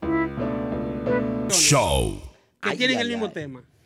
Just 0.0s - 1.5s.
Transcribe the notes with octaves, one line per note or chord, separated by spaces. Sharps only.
C#2 E4
B2 A3 D4
C#2
B2 A3 D4 B4